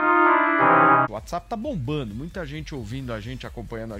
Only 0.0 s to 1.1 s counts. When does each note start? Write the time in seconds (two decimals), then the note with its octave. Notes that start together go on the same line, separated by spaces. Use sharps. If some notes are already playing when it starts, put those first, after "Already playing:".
Already playing: D#4 F4
0.25 D4 E4
0.59 C3 E3 C#4 D#4